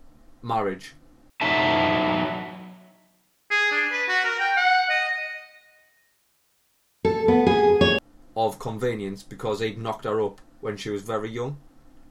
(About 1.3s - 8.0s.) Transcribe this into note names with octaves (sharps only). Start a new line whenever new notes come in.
F#3 D#4 E5 A5
G#4
D4
B4
F#4
A#4
G5
F#5
D#5
A4
B3
G#4
C#5